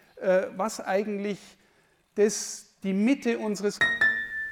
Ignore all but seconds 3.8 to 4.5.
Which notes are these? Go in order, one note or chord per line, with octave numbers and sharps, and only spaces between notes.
A#6
A6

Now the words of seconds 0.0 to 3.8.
äh, was eigentlich das, die Mitte unseres